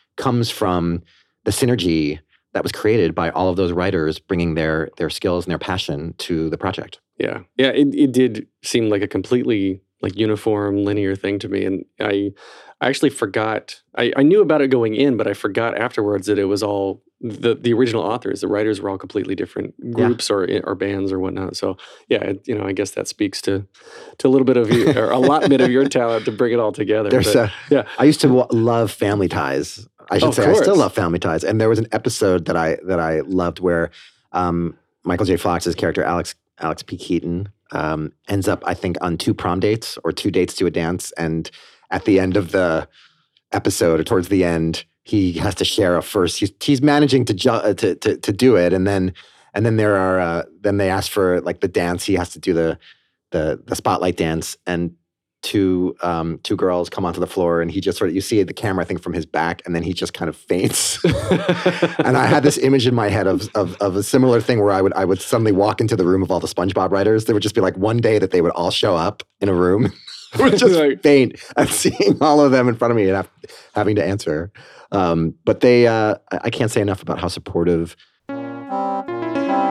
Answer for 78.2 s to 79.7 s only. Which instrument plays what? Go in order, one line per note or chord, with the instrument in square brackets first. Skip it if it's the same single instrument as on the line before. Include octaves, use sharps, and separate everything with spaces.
[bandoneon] A#2 [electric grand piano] C#4
[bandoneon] G3 C4
[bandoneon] A#2 [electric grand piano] F4
[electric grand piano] E4
C#4
[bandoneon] G3 C4 [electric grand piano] E4